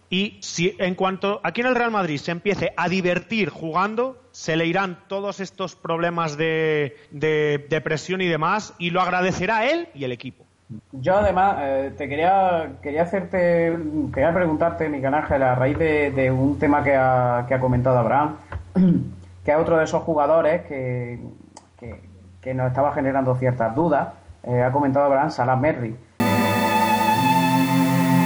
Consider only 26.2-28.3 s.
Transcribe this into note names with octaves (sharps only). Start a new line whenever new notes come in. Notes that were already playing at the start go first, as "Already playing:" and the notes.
Already playing: A2 G3 B3 A5
C3 F3 C4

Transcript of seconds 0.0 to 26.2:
Y si en cuanto aquí en el Real Madrid se empiece a divertir jugando, se le irán todos estos problemas de, de, presión y demás, y lo agradecerá él y el equipo. Yo además eh, te quería quería hacerte quería preguntarte Miguel Ángel a raíz de, de un tema que ha, que ha comentado Abraham que es otro de esos jugadores que, que, nos estaba generando ciertas dudas Eh, ha comentado Abraham Salah Merri